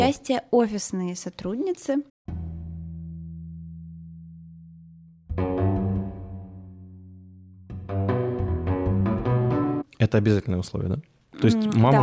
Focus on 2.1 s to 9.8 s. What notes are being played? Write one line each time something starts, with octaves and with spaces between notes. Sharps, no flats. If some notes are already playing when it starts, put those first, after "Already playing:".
E2
E2
F#2
G2
G2
F#2
F#2
G2
B2
F#2
E2
F#2
G2
A2
A2
B2
D3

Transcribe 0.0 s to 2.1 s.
участие офисные сотрудницы.